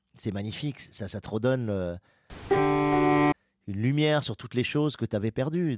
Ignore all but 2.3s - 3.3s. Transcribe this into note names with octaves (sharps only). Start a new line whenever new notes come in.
D3 G4
F#4